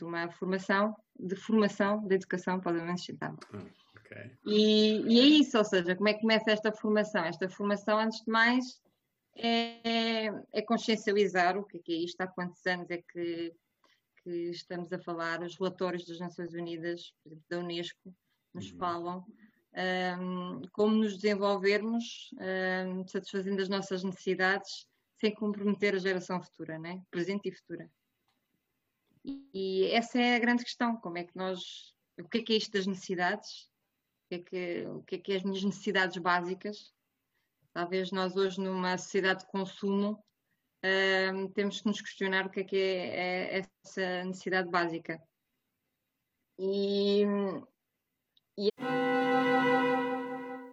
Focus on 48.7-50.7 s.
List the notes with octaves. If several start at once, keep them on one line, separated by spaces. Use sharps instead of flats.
C4 B4